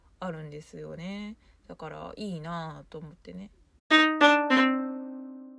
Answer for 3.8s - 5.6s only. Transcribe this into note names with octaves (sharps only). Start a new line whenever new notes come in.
D#4
D4
C4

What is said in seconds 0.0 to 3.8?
あるんですよねだからいいなぁと思ってね